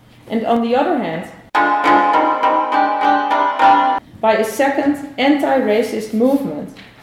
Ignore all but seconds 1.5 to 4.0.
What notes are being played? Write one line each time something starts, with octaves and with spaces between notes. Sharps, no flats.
D3 F3 G#3
D3 F3 G#3
D#3 G3 C4
D#3 G3 C4
G#3 D4 G4
G#3 D4 G4
C3 G3 D4
C3 G3 D4